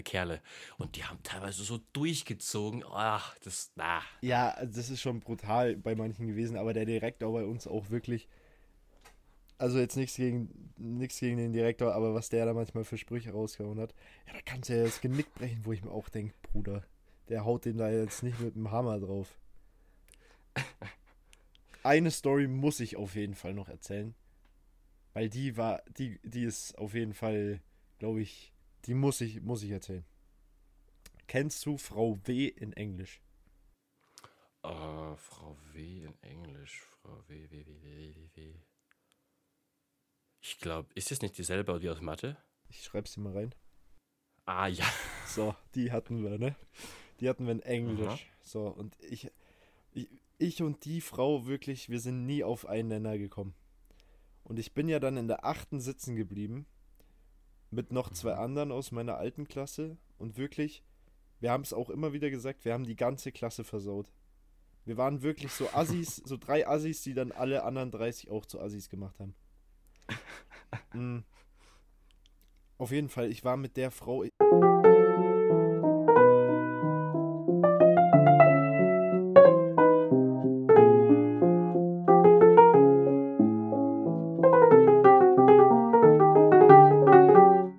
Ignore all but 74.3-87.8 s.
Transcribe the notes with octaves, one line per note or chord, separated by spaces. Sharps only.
G#4
F3
G4
F#3 A4
F#3
E3
D#4
A#4
B2 B4
D#4
D#3
E4
F3
D5
F3 D#5
F5
D3 E5
F5
E5
C#4
F#3
F#3
C#5
E3 C5
D#4 B4
C3
C3
A4
A#2 G#4
D4
F3
F3
F3 G4
G#4
F3 A4
A#4
C#3 G#4
C#4
A2
C#4
E3
E3 C5
B4
A#4
C3 A4
G#4
C4 G4
F#4
C3 G4
G#4
G4
A#3
A#4
D#3 A4
G4
D#4 G#4
F#4
G#4
D3 G4
G#4
C#4 G4
F#4
G#4
F#3 G4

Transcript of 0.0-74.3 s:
Kerle und die haben teilweise so durchgezogen. Ach, das, na. Ja, das ist schon brutal bei manchen gewesen, aber der Direktor bei uns auch wirklich. Also jetzt nichts gegen, nichts gegen den Direktor, aber was der da manchmal für Sprüche rausgehauen hat, ja, da kannst du ja das Genick brechen, wo ich mir auch denke, Bruder der haut den da jetzt nicht mit dem Hammer drauf. Eine Story muss ich auf jeden Fall noch erzählen. Weil die war, die, die ist auf jeden Fall, glaube ich, die muss ich, muss ich erzählen. Kennst du Frau W in Englisch? Uh, Frau W in Englisch. Frau W, W, W, W, W, W. Ich glaube, ist das nicht dieselbe wie aus Mathe? Ich schreibe sie mal rein. Ah, ja. So, die hatten wir, ne? Die hatten wir in Englisch. Aha. So, und ich, ich, ich und die Frau wirklich, wir sind nie auf einen Nenner gekommen. Und ich bin ja dann in der achten sitzen geblieben. Mit noch zwei mhm. anderen aus meiner alten Klasse. Und wirklich, wir haben es auch immer wieder gesagt, wir haben die ganze Klasse versaut. Wir waren wirklich so Assis, so drei Assis, die dann alle anderen 30 auch zu Assis gemacht haben. mhm. Auf jeden Fall, ich war mit der Frau,